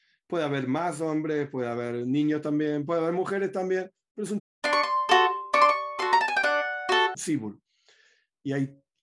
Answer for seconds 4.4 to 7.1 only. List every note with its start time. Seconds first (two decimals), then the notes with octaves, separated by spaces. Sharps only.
4.64 D4 C6
4.73 C#6
4.83 C6
5.09 F#4 A4
5.54 D4 C#6
5.62 C6
5.69 C#6
5.99 F#4 A4 C6
6.13 A#5
6.21 A5
6.28 G#5
6.37 G5
6.43 D4 F#5
6.89 F#4 A4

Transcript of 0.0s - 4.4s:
Puede haber más hombres, puede haber niños también, puede haber mujeres también, pero es un